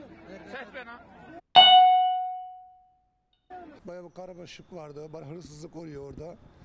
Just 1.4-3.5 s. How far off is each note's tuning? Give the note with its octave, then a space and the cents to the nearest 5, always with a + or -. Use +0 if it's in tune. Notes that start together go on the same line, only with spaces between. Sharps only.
F#5 -5